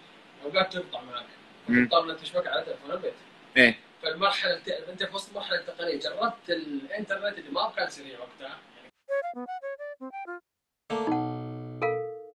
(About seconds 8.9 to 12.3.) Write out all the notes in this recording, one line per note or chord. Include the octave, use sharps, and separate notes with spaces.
C#5
F5
B3
F#5
C#5
D5
C4
G5
F4
D3 A3 A#3
B1 D#4 F#5
A4 A#4 F5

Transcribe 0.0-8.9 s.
اوقات تقطع معك انك تشبك على تليفون البيت إيه. فالمرحلة الت- أنت في وسط المرحلة الانتقاليه جربت الإنترنت اللي ما كان سريع وقتها يعني